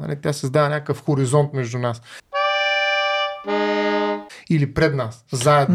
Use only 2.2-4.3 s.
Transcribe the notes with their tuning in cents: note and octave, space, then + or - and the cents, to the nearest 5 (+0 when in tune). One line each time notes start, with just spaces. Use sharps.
D5 +0 G5 +10
G#3 +0 D#4 -35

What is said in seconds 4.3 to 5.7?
Или пред нас. Заедно.